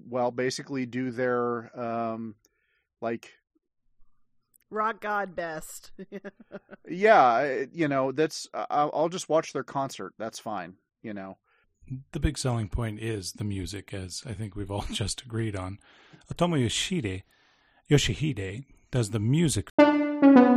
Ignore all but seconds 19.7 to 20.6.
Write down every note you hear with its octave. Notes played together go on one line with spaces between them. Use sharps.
D4
C#4
B3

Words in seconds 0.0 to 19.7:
well basically do their um like rock god best yeah you know that's I'll, I'll, just watch their concert that's fine you know the big selling point is the music, as I think we've all just agreed on. Otomo Yoshide, Yoshihide does the music